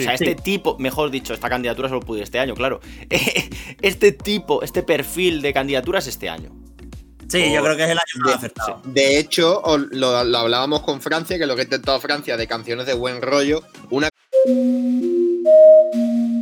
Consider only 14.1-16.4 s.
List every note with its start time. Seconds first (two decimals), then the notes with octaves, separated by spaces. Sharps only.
14.33 C5
14.46 B3
15.02 F4
15.46 D#5
15.93 A#3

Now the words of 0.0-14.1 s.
o sea, este tipo, mejor dicho, esta candidatura solo pude este año, claro. Este tipo, este perfil de candidatura es este año. Sí, yo creo que es el año más de- acertado. De hecho, lo hablábamos con Francia, que lo que ha intentado Francia de canciones de buen rollo, una